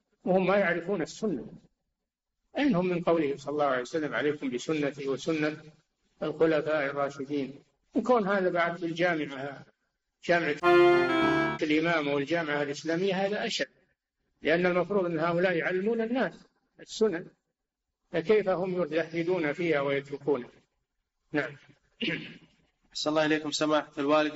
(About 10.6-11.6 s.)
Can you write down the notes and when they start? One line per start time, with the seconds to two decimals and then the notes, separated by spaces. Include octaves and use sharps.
10.63 D2 F3 F4
10.93 C3
11.07 E4
11.20 D2